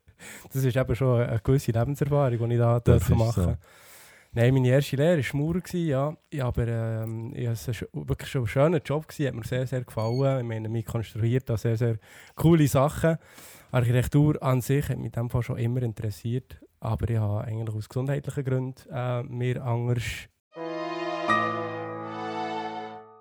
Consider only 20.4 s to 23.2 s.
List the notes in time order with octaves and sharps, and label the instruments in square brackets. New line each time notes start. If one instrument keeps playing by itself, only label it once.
[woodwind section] E3 [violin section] F4 D#5
[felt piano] A2 [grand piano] D6 D#6 A#6
[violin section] A4 F#5